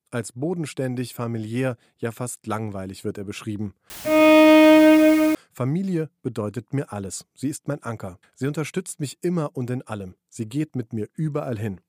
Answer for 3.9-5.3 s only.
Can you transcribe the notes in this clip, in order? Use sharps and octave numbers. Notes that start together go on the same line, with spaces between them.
D#4